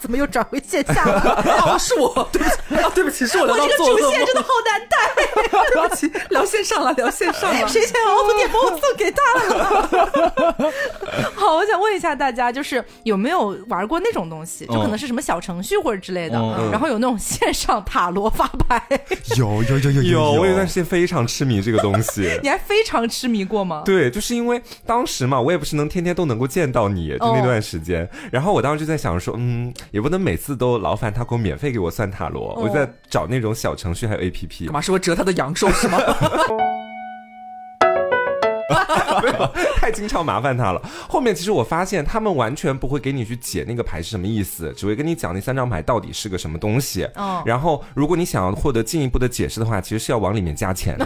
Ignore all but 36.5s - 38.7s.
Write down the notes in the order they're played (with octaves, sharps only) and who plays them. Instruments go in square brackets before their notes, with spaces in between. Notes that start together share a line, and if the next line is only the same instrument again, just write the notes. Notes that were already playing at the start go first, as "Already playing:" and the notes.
Already playing: [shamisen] A3
[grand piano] F#5
[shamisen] F#3 [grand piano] E5
[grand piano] C#5
B4
C#5
[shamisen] A3 [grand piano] E5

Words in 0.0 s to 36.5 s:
怎么又转回线下了？哦，是我，对不起，啊， 对不起，是我聊我这个到做噩梦主线真的好难带，对不起，聊线上了，聊线上了。谁想要我点播我送给他了？好，我想问一一下大家，就是有没有玩过那种东西，就可能是什么小程序或者之类的，嗯然后有那种线上塔罗发牌，有有有有有，我有段时间非常痴迷这个东西。你还非常痴迷过吗？对，就是因为当时嘛，我也不是能天天都能够见到你，就那段时间。然后我当时就在想说，嗯，也不能每次都劳烦他给我免费给我算塔罗，我就在找那种小程序还有 A P P 干。嘛是会折他的阳寿是吗？